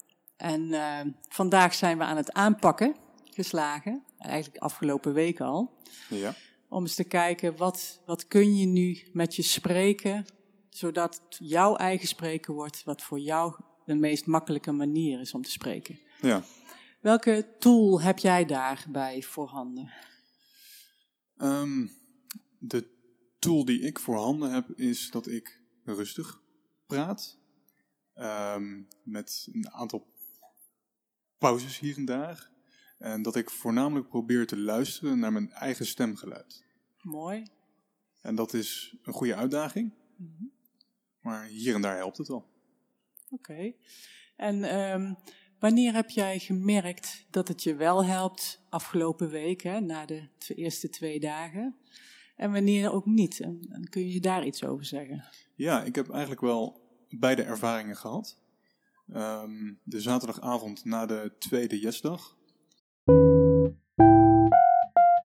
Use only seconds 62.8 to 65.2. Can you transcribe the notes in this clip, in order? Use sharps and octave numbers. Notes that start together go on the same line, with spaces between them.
E2 D#3 C#4 B4
C#2 A2 E4 G5
F5 F#5
F5